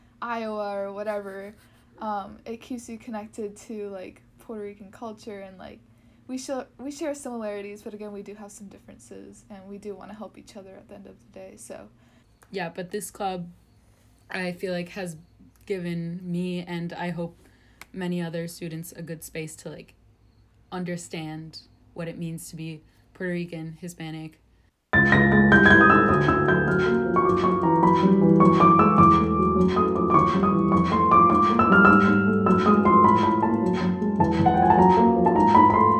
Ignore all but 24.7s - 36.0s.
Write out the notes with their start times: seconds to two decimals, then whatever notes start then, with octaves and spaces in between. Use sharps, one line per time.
24.93 C#2 A6
25.12 C#2 A#6
25.32 G#3 A6
25.52 C2 G6
25.66 G#6
25.70 C2 G6
25.81 D#6
25.90 D#3 E6
26.09 D2 D#6
26.28 D2 E6
26.48 F#3 G6
26.67 F#2 F6
26.86 A#3
27.06 F3
27.16 C#6
27.25 F#2 D6
27.44 F#2 C#6
27.63 E3 A#5
27.82 F#2 B5
28.03 G3
28.21 E3
28.40 F#2 C#6
28.60 F#2 D6
28.79 G#3 E6
28.98 E2 D6
29.18 A3
29.38 F#3
29.56 F#2
29.76 A3 D#6
29.95 F3 D6
30.10 D6
30.14 D#2 C#6
30.34 G3
30.43 D#6
30.54 E3
30.72 F2 C#6
30.91 A3 C6
31.11 F3 D6
31.30 G#2 D6
31.50 A#3
31.59 E6
31.70 G3 F6
31.85 G#2 E6
32.07 G#2
32.26 A3
32.46 F#2 E6
32.66 G#3 D#6
32.84 F3 C6
33.04 A2 B5
33.23 A2 B5
33.42 A#3 A5
33.62 F#2
33.81 F#2
34.01 G#3
34.19 E2 A5
34.39 E2
34.46 F#5
34.54 G5
34.58 F3 G#5
34.70 A5
34.77 F#2 A#5
34.97 A#3
35.16 F3
35.26 A5
35.36 G#2 A#5
35.55 G#2 B5
35.70 B5
35.74 A3 C6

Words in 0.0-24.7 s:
iowa or whatever um, it keeps you connected to like puerto rican culture and like we share we share similarities but again we do have some differences and we do want to help each other at the end of the day so yeah but this club i feel like has given me and I hope many other students a good space to like understand what it means to be Puerto Rican, Hispanic,